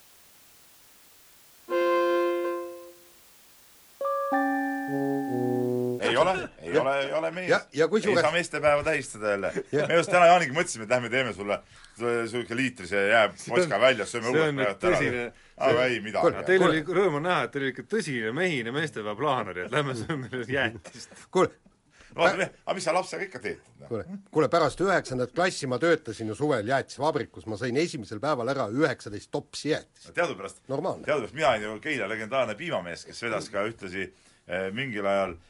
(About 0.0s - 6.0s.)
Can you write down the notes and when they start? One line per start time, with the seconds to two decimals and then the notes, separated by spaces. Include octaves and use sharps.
1.70 F4 C5
4.01 C#5 D6
4.32 C#4 G5 A6
4.88 C#3
5.28 B2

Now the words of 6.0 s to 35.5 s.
ei ole, ei ole, ei ole mees, ei saa meestepäeva tähistada jälle. me just täna Jaaniga mõtlesime, et lähme teeme sulle niisugune liitrise jääposka välja, sööme õues praegu ära. aga ei midagi. Teil oli rõõm on näha, et teil oli ikka tõsine mehine meestepäeva plaan oli, et lähme sööme jäätist. kuule, vaata, aga mis sa lapsega ikka teed? kuule, kuule pärast üheksandat klassi ma töötasin ju suvel jäätisvabrikus, ma sõin esimesel päeval ära üheksateist topsi jäätist. teadupärast, teadupärast mina olin ju Keila legendaarne piimamees, kes vedas ka ühtlasi eh, mingil ajal